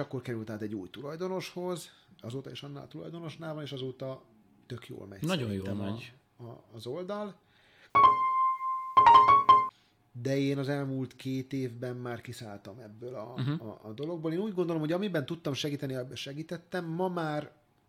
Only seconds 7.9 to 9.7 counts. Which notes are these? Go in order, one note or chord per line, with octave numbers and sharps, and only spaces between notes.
C#6
C6
C6
A#5
C6
C#6
C6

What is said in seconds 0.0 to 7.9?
akkor került át egy új tulajdonoshoz, azóta is annál a tulajdonosnál van, és azóta tök jól megy. Nagyon jól megy. A, a, az oldal.